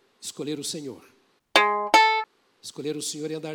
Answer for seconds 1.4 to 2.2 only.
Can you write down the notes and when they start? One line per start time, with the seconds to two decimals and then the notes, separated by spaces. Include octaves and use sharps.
1.56 G#3
1.94 A4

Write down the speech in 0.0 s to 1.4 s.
escolher o Senhor.